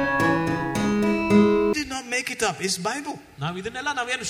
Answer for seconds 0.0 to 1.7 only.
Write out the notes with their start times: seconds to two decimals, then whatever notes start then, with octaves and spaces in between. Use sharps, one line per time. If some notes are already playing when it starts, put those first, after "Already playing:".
Already playing: C#3 C#4
0.20 E3
0.47 C#3
0.75 G#3
1.02 E4
1.30 G#3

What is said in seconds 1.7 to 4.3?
did not make it up. It's Bible. ನಾವು ಇದನ್ನೆಲ್ಲ ನಾವೇನು